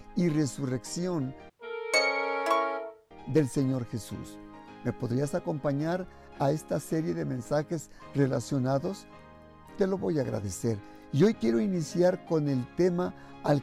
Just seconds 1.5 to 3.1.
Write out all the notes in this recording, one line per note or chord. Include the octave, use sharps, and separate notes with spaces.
A4 A#4
C#3 C#4 C5 D#5 C#7
E4 C#6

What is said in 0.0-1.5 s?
y resurrección